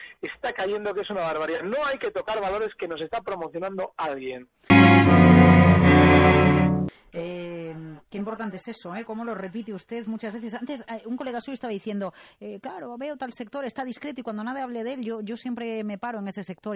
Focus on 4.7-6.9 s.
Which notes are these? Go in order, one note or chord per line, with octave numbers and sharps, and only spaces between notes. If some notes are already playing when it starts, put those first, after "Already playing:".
Already playing: G#2 F#3 C#4 F4
F#2 D3 F3 B3
F2 D3 F#3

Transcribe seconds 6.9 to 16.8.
Eh, qué importante es eso, ¿eh? Cómo lo repite usted muchas veces. Antes, eh, un colega suyo estaba diciendo, eh, claro, veo tal sector, está discreto y cuando nadie hable de él, yo, yo siempre me paro en ese sector.